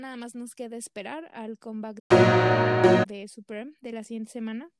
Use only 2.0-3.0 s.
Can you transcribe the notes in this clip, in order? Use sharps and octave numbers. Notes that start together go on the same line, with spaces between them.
A#1 G#2 F#3 A#3 D#4
F#3 A#3 D#4